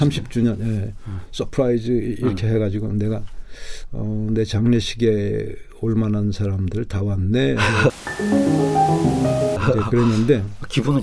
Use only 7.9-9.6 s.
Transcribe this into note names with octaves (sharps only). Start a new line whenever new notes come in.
A6
G#3
C#4
D#3
G#4
G5
E3
C2
D#5
G#4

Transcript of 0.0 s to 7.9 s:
30주년 예, surprise 이렇게 해가지고 내가 어, 내 장례식에 올 만한 사람들 다 왔네